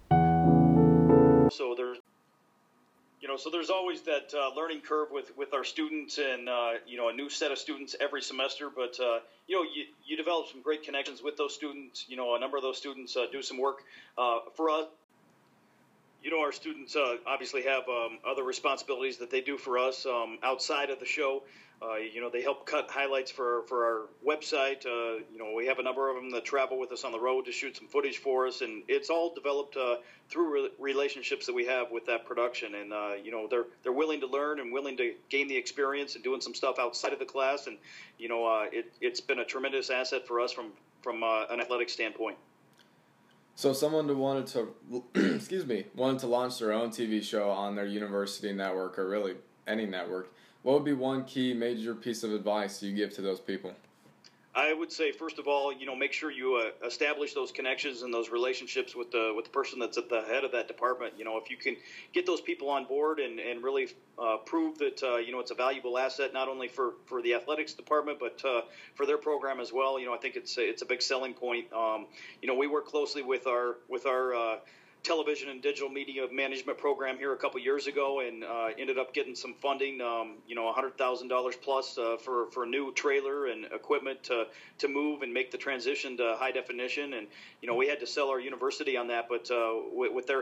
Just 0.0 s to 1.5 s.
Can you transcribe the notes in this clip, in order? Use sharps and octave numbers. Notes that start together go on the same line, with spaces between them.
E2 F#5
C#3 E3 B3
E2 A4
C#3 E3 B3 A4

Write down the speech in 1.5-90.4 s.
So there's you know, so there's always that uh, learning curve with, with our students, and uh, you know, a new set of students every semester. But uh, you know, you, you develop some great connections with those students. You know, a number of those students uh, do some work for us you know, our students uh, obviously have um, other responsibilities that they do for us um, outside of the show. Uh, you know, they help cut highlights for for our website. Uh, you know, we have a number of them that travel with us on the road to shoot some footage for us, and it's all developed uh, through re- relationships that we have with that production. And uh, you know, they're they're willing to learn and willing to gain the experience and doing some stuff outside of the class. And you know, uh, it, it's been a tremendous asset for us from from an athletic standpoint. So someone who wanted to, excuse me, wanted to launch their own TV show on their university network or really any network, what would be one key major piece of advice you give to those people? I would say, first of all, you know, make sure you uh, establish those connections and those relationships with the with the person that's at the head of that department. You know, if you can get those people on board and and really uh, prove that uh, you know it's a valuable asset not only for for the athletics department but uh, for their program as well. You know, I think it's it's a big selling point. Um, you know, we work closely with our with our uh, television and digital media management program here a couple years ago, and uh, ended up getting some funding. Um, you know, hundred thousand dollars plus uh, for for a new trailer and equipment to to move and make the transition to high definition. And you know, we had to sell our university on that, but uh, with, with, their